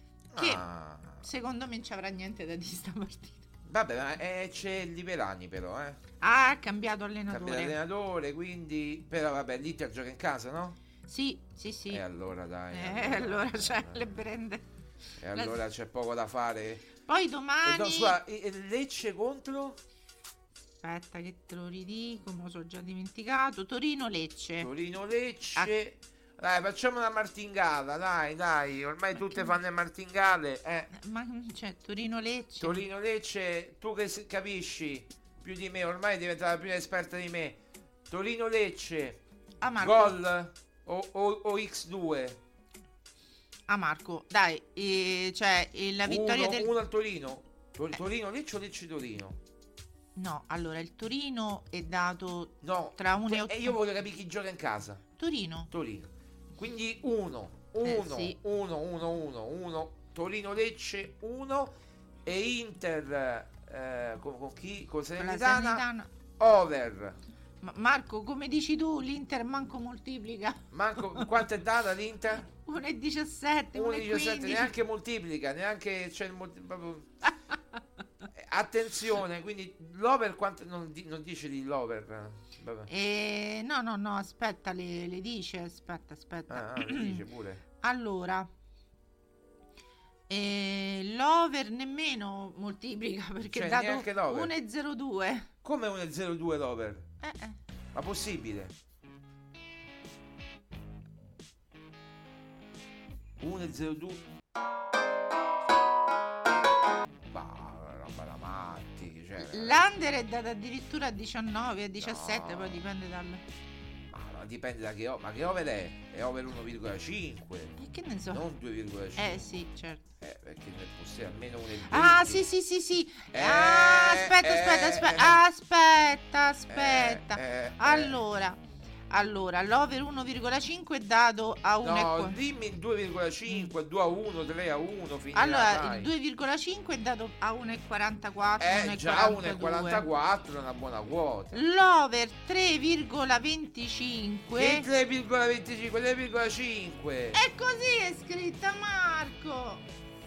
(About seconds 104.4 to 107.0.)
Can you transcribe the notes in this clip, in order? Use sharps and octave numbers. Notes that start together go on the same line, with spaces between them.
G3 A#3 C#4
G#3 C4 D#4 C5 D5
E3 G3 C4 D#4
F#3 B3 D#4 B4 C#5
G#3 C#4
F3 A#3 D#4 A#4 C5
B4 C#5
F3 G#3 B3 D#4